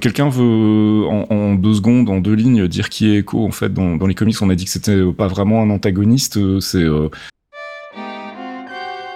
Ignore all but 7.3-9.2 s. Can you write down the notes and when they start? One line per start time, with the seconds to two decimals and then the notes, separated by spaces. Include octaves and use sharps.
7.54 D5 E5
7.92 G#3 A3 B3 D#4 G4
8.35 C4 F4 F#4
8.67 F#4 G4 C5 G6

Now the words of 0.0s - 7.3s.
Quelqu'un veut en, deux secondes, en deux lignes, dire qui est Echo. En fait, dans, les comics, on a dit que c'était pas vraiment un antagoniste. Euh, c'est euh,